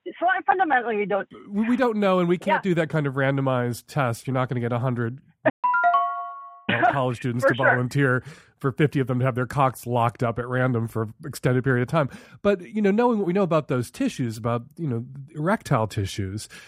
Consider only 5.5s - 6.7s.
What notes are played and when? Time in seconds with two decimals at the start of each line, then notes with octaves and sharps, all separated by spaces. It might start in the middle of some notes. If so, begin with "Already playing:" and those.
5.64 B5
5.74 F6
5.84 F5
5.94 C#6